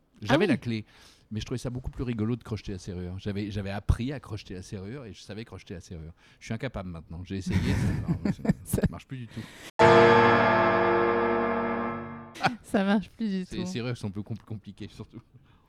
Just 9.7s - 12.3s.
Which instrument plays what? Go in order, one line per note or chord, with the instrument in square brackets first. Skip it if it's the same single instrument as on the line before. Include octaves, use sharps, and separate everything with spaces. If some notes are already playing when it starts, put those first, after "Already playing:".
[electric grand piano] G1 A#2 A#4 E5 A5